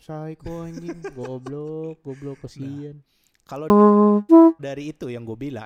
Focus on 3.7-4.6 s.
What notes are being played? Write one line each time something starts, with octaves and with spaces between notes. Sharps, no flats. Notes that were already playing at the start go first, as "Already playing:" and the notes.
Already playing: G#3
E4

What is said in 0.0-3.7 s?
psycho anjing. Goblok, goblok kesian. Kalau